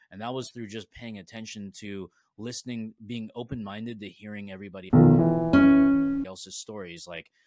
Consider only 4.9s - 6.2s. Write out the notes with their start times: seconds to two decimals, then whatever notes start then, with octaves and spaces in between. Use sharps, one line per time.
4.93 B1 D#3 F3
5.19 E3
5.53 C#4